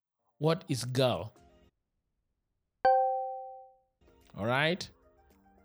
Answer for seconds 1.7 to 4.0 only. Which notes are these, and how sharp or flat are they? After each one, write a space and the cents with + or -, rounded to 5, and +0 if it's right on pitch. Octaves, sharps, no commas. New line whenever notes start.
C5 +0 G5 -15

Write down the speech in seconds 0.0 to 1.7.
what is gall?